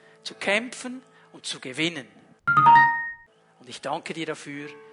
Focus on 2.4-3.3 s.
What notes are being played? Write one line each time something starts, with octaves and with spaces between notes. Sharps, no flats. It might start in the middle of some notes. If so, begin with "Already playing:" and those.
F6
D#6
A#5
A#6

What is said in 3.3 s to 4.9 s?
Und ich danke dir dafür